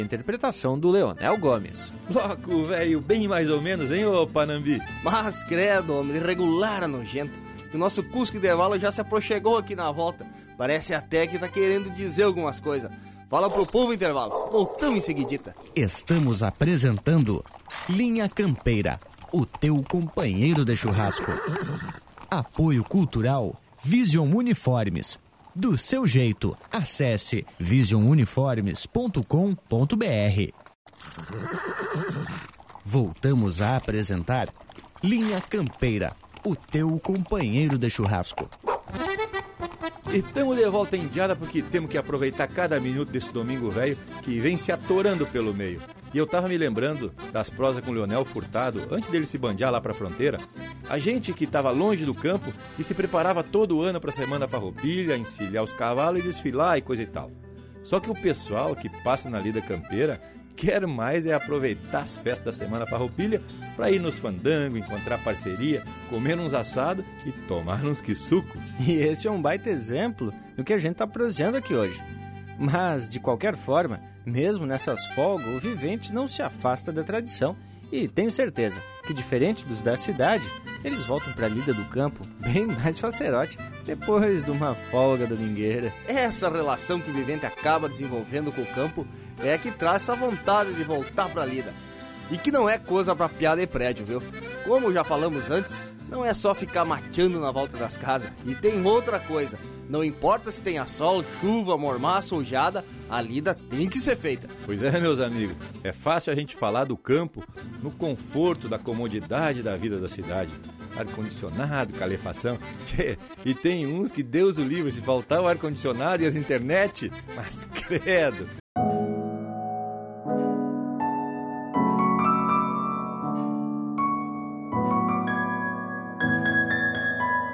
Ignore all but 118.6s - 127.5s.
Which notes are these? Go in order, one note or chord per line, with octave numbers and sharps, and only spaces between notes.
A2 E3 G#3 F#5
D3 G#3 B3
A5
C#3 F#3 A3 B5
C#6
D6
E6
D6
D3 A3
C#6
A2 F#3 B3 B5
C#6
D6
G#6
A2 E3 B3 G#6
G#6
A6
G#6
B5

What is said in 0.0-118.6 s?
e interpretação do Leonel Gomes. Loco, velho, bem mais ou menos, hein, ô Panambi? Mas credo, homem, regular nojento. O nosso Cusco Intervalo já se aproxegou aqui na volta. Parece até que tá querendo dizer algumas coisas. Fala pro povo intervalo. Voltamos em seguidita. Estamos apresentando Linha Campeira, o teu companheiro de churrasco. Apoio Cultural Vision Uniformes. Do seu jeito, acesse visionuniformes.com.br. Voltamos a apresentar Linha Campeira, o teu companheiro de churrasco. E estamos de volta em diada porque temos que aproveitar cada minuto desse domingo velho que vem se atorando pelo meio. E eu tava me lembrando das prosas com o Leonel Furtado, antes dele se bandear lá pra fronteira. A gente que tava longe do campo e se preparava todo ano pra Semana Farroupilha, encilhar os cavalos e desfilar e coisa e tal. Só que o pessoal que passa na lida campeira quer mais é aproveitar as festas da Semana Farroupilha para ir nos fandangos, encontrar parceria, comer uns assados e tomar uns que suco. E esse é um baita exemplo do que a gente está prosseando aqui hoje. Mas, de qualquer forma, mesmo nessas folgas, o vivente não se afasta da tradição e tenho certeza que, diferente dos da cidade, eles voltam para a lida do campo bem mais facerote depois de uma folga domingueira. Essa relação que o vivente acaba desenvolvendo com o campo é que traz essa vontade de voltar para a lida. E que não é coisa para piada e prédio, viu? Como já falamos antes, não é só ficar mateando na volta das casas. E tem outra coisa. Não importa se tenha sol, chuva, mormaço ou geada, a lida tem que ser feita. Pois é, meus amigos, é fácil a gente falar do campo no conforto da comodidade da vida da cidade. Ar-condicionado, calefação. E tem uns que Deus o livre se faltar o ar-condicionado e as internet. Mas credo,